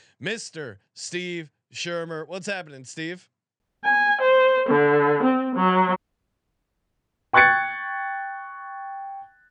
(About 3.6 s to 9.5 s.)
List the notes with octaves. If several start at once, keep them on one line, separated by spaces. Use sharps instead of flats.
G#5
C5
D3
C4
F#3
G5 C#6 F#6 G#6 A6 C#7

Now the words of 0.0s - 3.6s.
Mister Steve Shermer. What's happening, Steve?